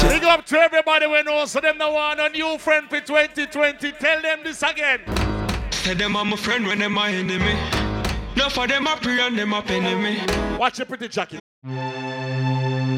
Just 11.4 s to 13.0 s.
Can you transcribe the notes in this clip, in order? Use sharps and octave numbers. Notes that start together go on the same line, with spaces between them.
C3 A5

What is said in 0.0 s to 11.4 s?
Big up to everybody we know, so them now one a new friend for 2020. Tell them this again. Say them are my friend when them my enemy No for them a pray and them a penny me Watch your pretty jacket.